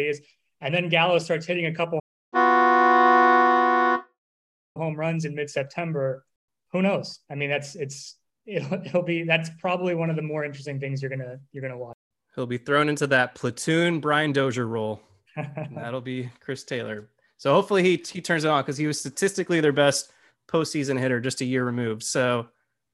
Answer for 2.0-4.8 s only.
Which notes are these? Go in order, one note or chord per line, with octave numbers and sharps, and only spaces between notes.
B3 F4 F#4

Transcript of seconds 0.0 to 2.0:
he is, and then Gallo starts hitting a couple